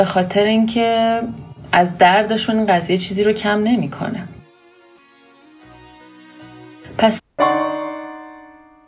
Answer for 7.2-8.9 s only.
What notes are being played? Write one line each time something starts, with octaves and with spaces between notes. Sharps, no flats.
D4 D#4 D5 F#5 C6 C#6